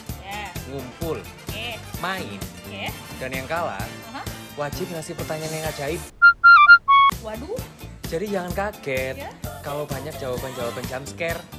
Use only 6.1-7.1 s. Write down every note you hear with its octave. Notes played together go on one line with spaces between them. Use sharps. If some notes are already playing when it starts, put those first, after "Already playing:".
F6
F6
D6
F6
C#6